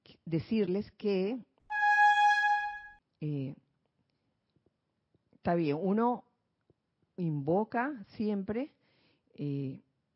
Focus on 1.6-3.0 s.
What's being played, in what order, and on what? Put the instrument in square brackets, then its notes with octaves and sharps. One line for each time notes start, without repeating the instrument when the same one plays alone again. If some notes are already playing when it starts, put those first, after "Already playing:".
[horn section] G#5